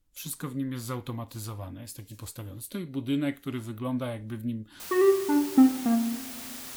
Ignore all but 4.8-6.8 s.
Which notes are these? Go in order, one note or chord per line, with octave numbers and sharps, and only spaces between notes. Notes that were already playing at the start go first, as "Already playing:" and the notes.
F#4
G4
D4
C4
A#3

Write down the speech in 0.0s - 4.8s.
Wszystko w nim jest zautomatyzowane, jest taki postawiony. Stoi budynek, który wygląda jakby w nim